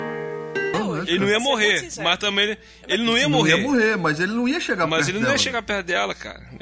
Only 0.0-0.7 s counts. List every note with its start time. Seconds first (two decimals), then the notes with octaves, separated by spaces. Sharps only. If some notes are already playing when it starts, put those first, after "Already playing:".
Already playing: D#3 A#3 G#4
0.55 G4